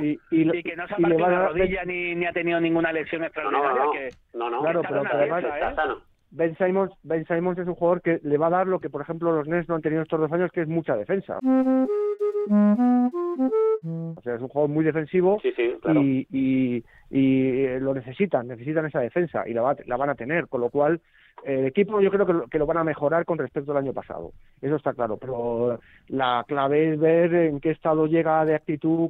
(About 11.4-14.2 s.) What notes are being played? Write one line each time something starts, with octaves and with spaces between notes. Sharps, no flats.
C4
C4
G#4
G#4
G#4
G#3
B3
F4
C4
A4
E3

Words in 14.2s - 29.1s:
O sea, es un jugador muy defensivo Sí, sí, claro. y, y, y, eh, lo necesitan, necesitan esa defensa y la, va- la van a tener, con lo cual el equipo yo creo que lo, que lo van a mejorar con respecto al año pasado, eso está claro, pero la clave es ver en qué estado llega de actitud